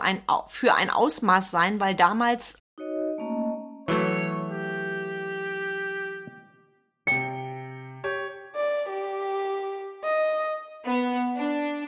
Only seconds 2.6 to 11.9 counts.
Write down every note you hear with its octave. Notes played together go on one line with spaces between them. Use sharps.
D#4 F#4 C#5 D#5
A3 A#3 C#4 D#5 A5 A#5
E3 F#3 A3 C#5
G4
C3 G5 C#7
G4 C#5
D5
G4
D#5
B3
D4